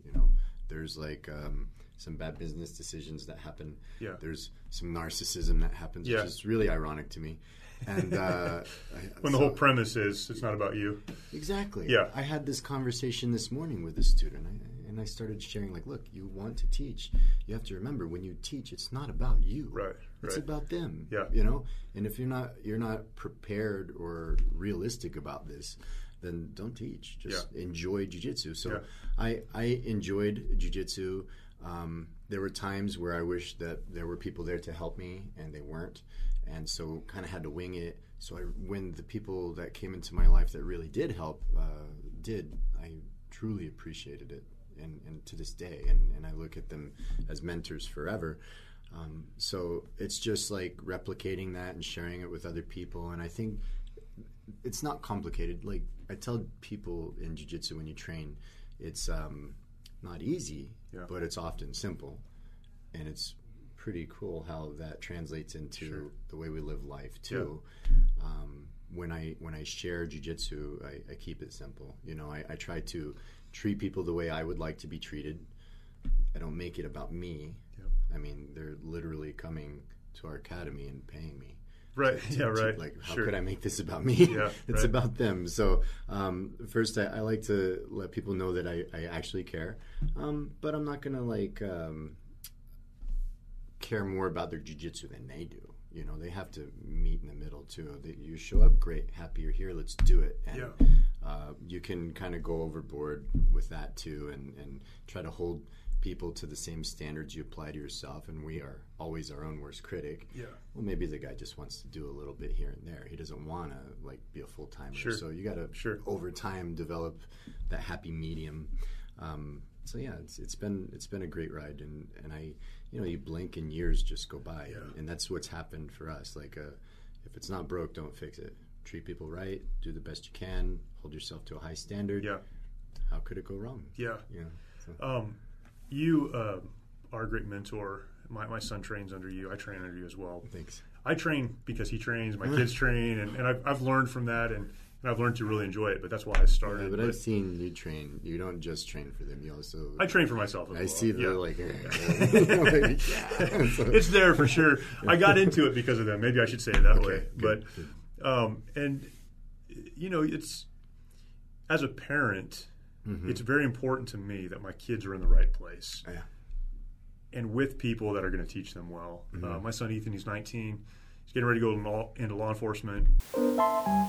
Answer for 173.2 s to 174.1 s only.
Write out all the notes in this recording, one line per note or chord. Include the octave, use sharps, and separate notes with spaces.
B3 D4 A#4 C5
E5 A5 C6
C#2 G3 G#5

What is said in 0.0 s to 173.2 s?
You know, there's like um, some bad business decisions that happen. Yeah. There's some narcissism that happens, yeah. which is really ironic to me. And uh, when the whole premise is it's not about you. Exactly. Yeah. I had this conversation this morning with a student, I, and I started sharing like, look, you want to teach. You have to remember when you teach, it's not about you. Right. It's right. about them. Yeah. You know, and if you're not you're not prepared or realistic about this, then don't teach. Just yeah. enjoy jujitsu. So yeah. I I enjoyed jujitsu. Um, there were times where I wish that there were people there to help me, and they weren't, and so kind of had to wing it. So I, when the people that came into my life that really did help uh, did, I truly appreciated it, and, and to this day, and, and I look at them as mentors forever. Um, so it's just like replicating that and sharing it with other people, and I think it's not complicated. Like I tell people in jiu-jitsu when you train, it's um, not easy, yeah. but it's often simple, and it's pretty cool how that translates into sure. the way we live life too. Yeah. Um, when I when I share jujitsu, I, I keep it simple. You know, I, I try to treat people the way I would like to be treated. I don't make it about me. I mean, they're literally coming to our academy and paying me. Right. To, yeah. right. like, how sure. could I make this about me? Yeah. it's right. about them. So, um, first, I, I, like to let people know that I, I actually care, um, but I'm not gonna like um, care more about their jujitsu than they do. You know, they have to meet in the middle too. They, you show up, great, happy you're here, let's do it. And yeah. uh, you can kind of go overboard with that too, and, and try to hold people to the same standards you apply to yourself, and we are always our own worst critic. Yeah. Well, maybe the guy just wants to do a little bit here and there. He doesn't want to like be a full timer. Sure. So you got to Sure. over time develop that happy medium. Um, so yeah, it's it's been it's been a great ride, and and I, you know, you blink and years just go by, Yeah. and, and that's what's happened for us. Like, uh, if it's not broke, don't fix it. Treat people right. Do the best you can. Hold yourself to a high standard. Yeah. How could it go wrong? Yeah. Yeah. So. Um, you uh, are a great mentor. My, my son trains under you. I train under you as well. Thanks. I train because he trains. My kids train, and, and I've, I've learned from that, and, and I've learned to really enjoy it. But that's why I started. Yeah, but But I've seen you train. You don't just train for them. You also. I train for myself. I well. see the Yeah. like. It's there for sure. I got into it because of them. Maybe I should say it that way. good, but um, and you know, it's as a parent, Mm-hmm. it's very important to me that my kids are in the right place yeah. and with people that are going to teach them well. Mm-hmm. Uh, my son Ethan, he's 19. He's getting ready to go into law, into law enforcement.